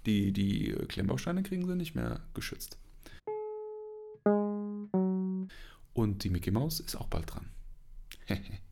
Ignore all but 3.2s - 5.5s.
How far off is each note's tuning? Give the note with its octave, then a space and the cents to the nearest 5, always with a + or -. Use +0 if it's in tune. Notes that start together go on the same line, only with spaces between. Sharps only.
A4 -45
G#3 -10
F#3 +25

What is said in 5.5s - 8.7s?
Und die Mickey Mouse ist auch bald dran.